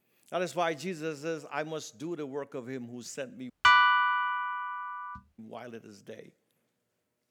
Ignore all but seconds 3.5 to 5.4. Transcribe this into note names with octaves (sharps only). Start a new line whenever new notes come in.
B5 D6 F#6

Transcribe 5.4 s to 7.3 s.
while it is day.